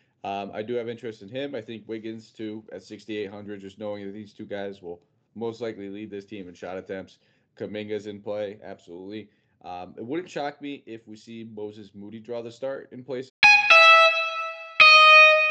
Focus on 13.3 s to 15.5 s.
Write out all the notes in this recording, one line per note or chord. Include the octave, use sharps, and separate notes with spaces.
G#5
E5
D#5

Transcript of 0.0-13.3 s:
Um, I do have interest in him. I think Wiggins too at 6800, just knowing that these two guys will most likely lead this team in shot attempts. Kuminga's in play, absolutely. Um, it wouldn't shock me if we see Moses Moody draw the start in place